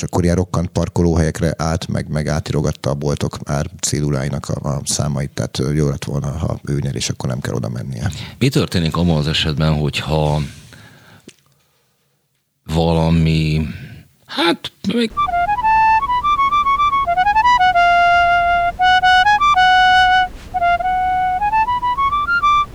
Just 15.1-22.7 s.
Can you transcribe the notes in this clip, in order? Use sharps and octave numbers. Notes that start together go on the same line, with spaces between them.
D6
F#5
F5
G#5
B5
A5
C#6
B5
D6
C#6
D6
C#6
D6
C#6
F5
F#5
G#5
A5
B5
F#5
F5
F#5
F#5
G#5
D6
F#5
F#5
F5
F5
F#5
G#5
A5
B5
B5
C#6
D6
F6
D6